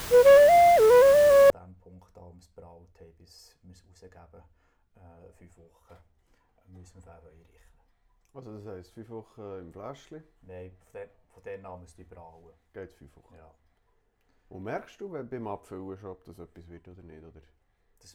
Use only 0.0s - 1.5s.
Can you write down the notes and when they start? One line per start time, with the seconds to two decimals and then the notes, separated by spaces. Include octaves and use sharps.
0.12 B4
0.24 C#5
0.37 D5
0.50 F5
0.78 A4
0.90 B4
1.02 C#5
1.14 D5
1.30 C#5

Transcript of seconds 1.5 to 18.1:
dem Punkt an, wir es braut haben, bis wir es rausgeben, äh, fünf Wochen, müssen wir es einrichten. Also das heisst, fünf Wochen im Fläschchen? Nein, von, de, von dem an müssen wir brauen. Geht fünf Wochen? Ja. Und merkst du wenn beim Abfüllen schon, ob das etwas wird oder nicht? Oder? Das